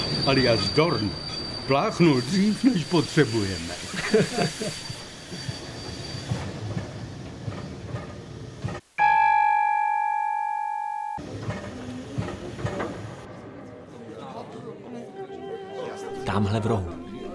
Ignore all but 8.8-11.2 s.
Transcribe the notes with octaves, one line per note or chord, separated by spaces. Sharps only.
G#5 A5 G#6 D7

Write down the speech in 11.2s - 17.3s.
Tamhle v rohu.